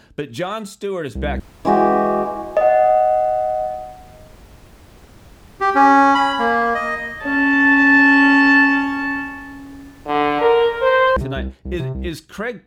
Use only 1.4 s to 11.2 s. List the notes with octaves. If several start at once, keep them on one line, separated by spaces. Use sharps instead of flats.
E3 G#3 F#4 G4
D#5 F#5
G4
C#4
B5
A#3
D#5
C#4 A5
D3
A#4
C5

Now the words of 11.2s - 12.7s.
tonight. Is, is Craig